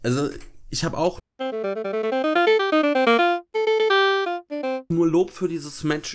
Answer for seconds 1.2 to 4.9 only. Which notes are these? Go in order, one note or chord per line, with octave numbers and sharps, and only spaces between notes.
C4
A3
G3
A3
G3
A3
A3
C4
D#4
F4
A4
G4
D#4
D4
C4
A#3
F4
A4
A4
A4
G4
F4
D4
C4